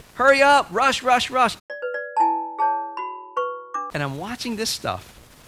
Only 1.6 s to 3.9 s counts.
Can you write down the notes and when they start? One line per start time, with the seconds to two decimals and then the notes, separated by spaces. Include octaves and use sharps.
1.70 D5
1.82 B4
1.94 D5
2.17 A5
2.20 E4 G#5
2.59 G#4 C#5 A5
2.97 F#4 B5
3.37 B4 C#6
3.74 D4 D6